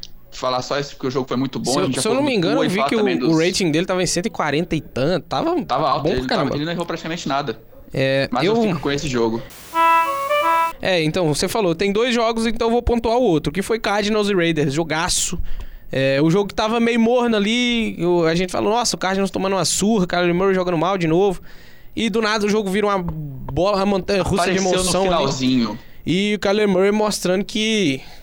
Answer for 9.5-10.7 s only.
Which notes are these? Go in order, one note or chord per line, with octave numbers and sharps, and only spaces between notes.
E4
C#5
D5
E4